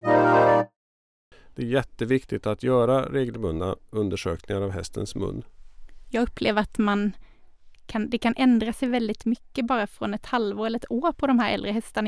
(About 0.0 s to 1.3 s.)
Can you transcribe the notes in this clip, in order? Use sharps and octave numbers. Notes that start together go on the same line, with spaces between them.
A#2 G3 A#3 D#4 D#5
C5
A#4
C5
D5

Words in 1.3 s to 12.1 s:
det är jätteviktigt att göra regelbundna undersökningar av hästens mun. Jag upplever att man kan, det kan ändra sig väldigt mycket bara från ett halvår eller ett år på de här äldre hästarna.